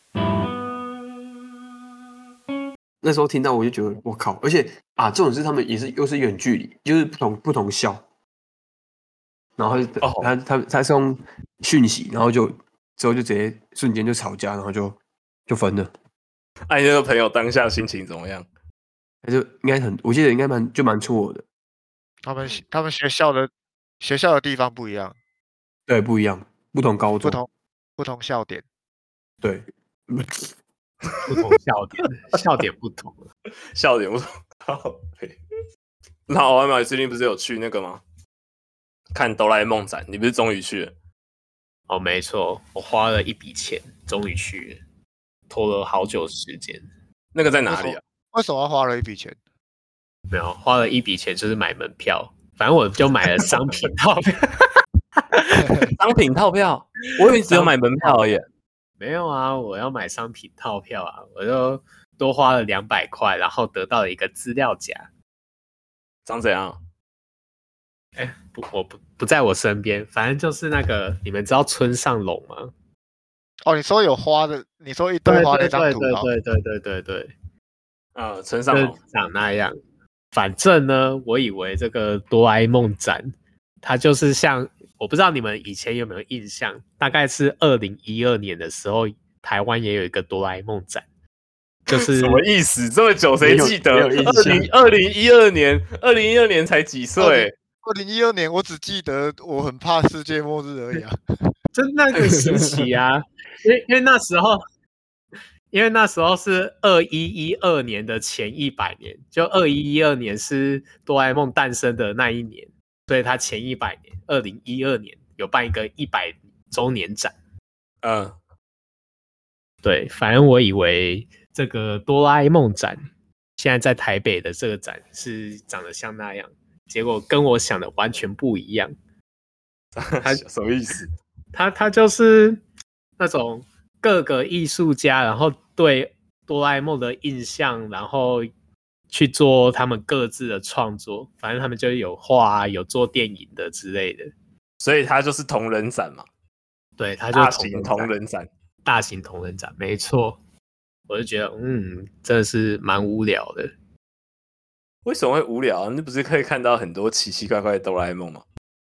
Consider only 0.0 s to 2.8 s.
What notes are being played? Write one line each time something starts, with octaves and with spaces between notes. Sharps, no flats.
F2 G#2 G3 A3 E4
B3
C#4